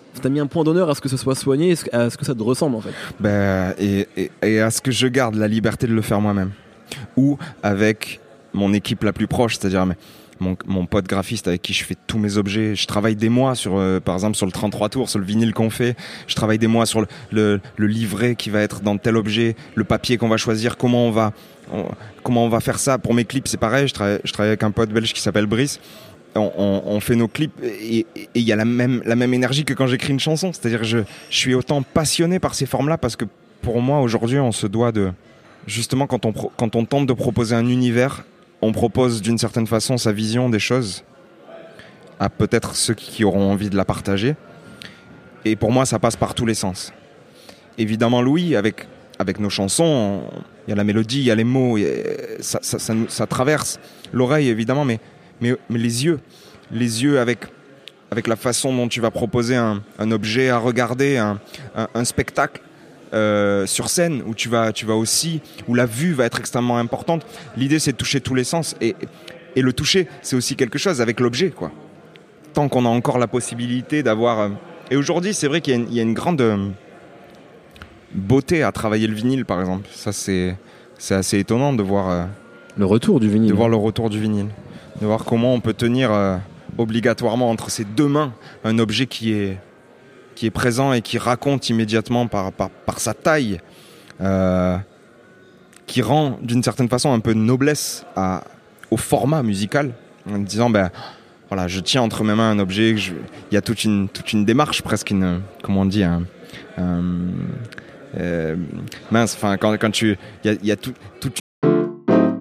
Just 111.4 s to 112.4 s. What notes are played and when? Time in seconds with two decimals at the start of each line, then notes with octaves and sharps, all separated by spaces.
111.63 D3 F3 A3
112.08 A2 F#3 A3 C4 D#4